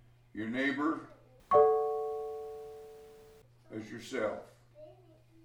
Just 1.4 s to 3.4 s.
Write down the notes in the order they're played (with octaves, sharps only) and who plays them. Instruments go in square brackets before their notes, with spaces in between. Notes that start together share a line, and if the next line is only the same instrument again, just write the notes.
[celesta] A4 D5 F#5 C#6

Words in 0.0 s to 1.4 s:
your neighbor